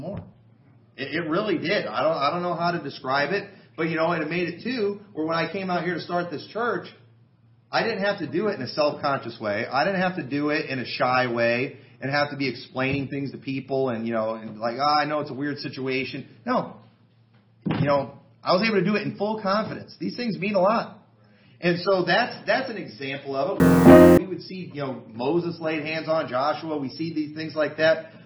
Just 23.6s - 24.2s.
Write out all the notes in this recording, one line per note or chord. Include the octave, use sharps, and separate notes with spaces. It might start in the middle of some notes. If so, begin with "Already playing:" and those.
Already playing: F1 F2 D#3 C4
F2 F3 C4 D#4